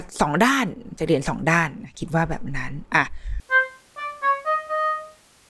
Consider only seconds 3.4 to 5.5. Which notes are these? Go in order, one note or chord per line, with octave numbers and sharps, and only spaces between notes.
C5
D5
C#5
D#5
D#5